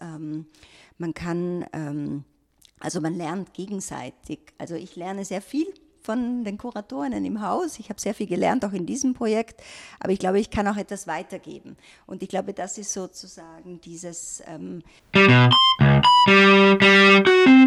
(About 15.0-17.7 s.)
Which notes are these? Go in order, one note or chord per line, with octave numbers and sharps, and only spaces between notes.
G3
B2
C6
C#2
B5
G3
G3
F#4
C4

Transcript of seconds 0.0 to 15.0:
Ähm, man kann, ähm, also man lernt gegenseitig. Also ich lerne sehr viel von den Kuratorinnen im Haus. Ich habe sehr viel gelernt, auch in diesem Projekt, aber ich glaube, ich kann auch etwas weitergeben. Und ich glaube, das ist sozusagen dieses, ähm,